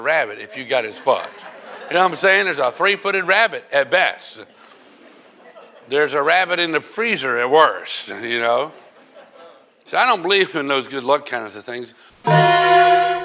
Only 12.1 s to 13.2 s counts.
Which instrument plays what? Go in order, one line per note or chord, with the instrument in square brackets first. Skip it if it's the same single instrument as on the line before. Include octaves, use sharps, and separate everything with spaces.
[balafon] D#3 D#5 [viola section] F4 F#4 B4 [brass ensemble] F5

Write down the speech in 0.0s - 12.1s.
rabbit if you got his foot. You know what I'm saying? There's a three footed rabbit at best. There's a rabbit in the freezer at worst, you know? So I don't believe in those good luck kinds of things.